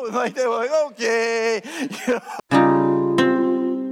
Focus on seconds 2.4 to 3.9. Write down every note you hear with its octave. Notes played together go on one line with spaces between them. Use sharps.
C#3 G3 D#4 F4
C4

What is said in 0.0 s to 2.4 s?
Like they were like, okay, you,